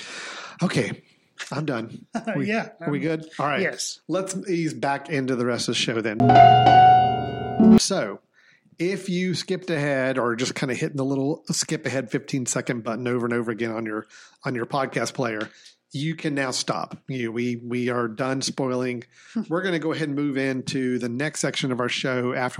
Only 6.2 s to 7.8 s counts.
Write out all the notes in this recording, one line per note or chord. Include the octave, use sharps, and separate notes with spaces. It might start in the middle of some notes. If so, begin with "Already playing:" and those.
Already playing: B2 G#3 B3 F5
F#5
F5
F#5
F#3 A3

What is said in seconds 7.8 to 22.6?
So. If you skipped ahead or just kind of hitting the little skip ahead 15 second button over and over again on your on your podcast player, you can now stop. You we we are done spoiling. We're going to go ahead and move into the next section of our show after